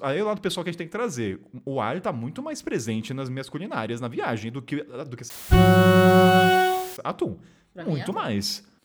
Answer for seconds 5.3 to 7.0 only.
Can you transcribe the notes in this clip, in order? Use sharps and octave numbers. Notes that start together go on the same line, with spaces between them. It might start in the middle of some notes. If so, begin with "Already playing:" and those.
G#2 F3 F#3 F#4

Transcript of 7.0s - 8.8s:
atum. Pra mim é muito atum. mais.